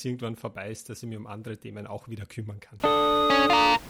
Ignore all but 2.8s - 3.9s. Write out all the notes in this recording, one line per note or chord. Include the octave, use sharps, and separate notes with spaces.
D4 A4 D#6
C#4
F4 A#4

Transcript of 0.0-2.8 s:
irgendwann vorbei ist, dass ich mich um andere Themen auch wieder kümmern kann.